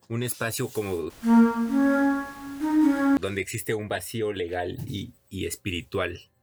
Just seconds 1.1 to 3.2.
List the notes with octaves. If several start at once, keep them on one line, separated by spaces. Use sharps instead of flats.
A#3
C#4
D#4
C#4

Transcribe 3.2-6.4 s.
donde existe un vacío legal y, y espiritual.